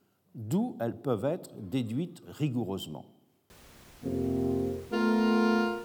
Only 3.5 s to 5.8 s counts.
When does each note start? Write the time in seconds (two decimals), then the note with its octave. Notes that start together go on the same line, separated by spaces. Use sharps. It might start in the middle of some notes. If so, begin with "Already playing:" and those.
4.02 F2 C3 A#3
4.92 A3 B3 F4 A#4